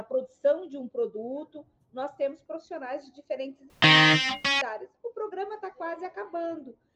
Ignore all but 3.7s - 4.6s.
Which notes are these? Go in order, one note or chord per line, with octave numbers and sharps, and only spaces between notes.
D#3 C4
C#4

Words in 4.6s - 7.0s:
áreas. O programa está quase acabando,